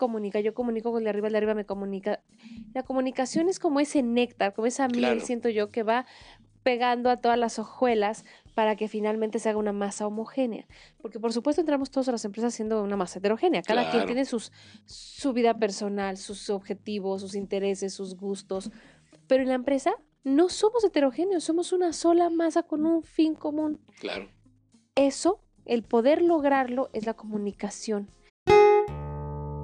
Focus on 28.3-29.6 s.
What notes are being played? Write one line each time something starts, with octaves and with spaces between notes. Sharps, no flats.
F#4 G#4
D2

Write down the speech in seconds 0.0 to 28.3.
comunica, yo comunico con el de arriba, el de arriba me comunica. La comunicación es como ese néctar, como esa miel, siento yo, que va pegando a todas las hojuelas para que finalmente se haga una masa homogénea. Porque por supuesto entramos todos a las empresas siendo una masa heterogénea. Cada quien tiene sus, su vida personal, sus objetivos, sus intereses, sus gustos. Pero en la empresa no somos heterogéneos, somos una sola masa con un fin común. Claro. Eso el poder lograrlo es la comunicación.